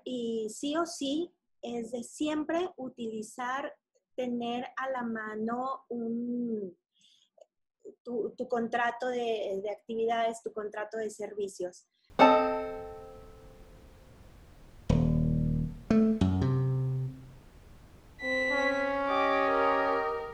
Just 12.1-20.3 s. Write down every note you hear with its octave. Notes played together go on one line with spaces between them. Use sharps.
C4 A4 D#5 A5
D#1
A3
F#2
C3
C4 B6
C#4
G4 D#5 D6
A#4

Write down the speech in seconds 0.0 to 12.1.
y sí o sí, es de siempre utilizar, tener a la mano un, tu, contrato de, de actividades, tu contrato de servicios.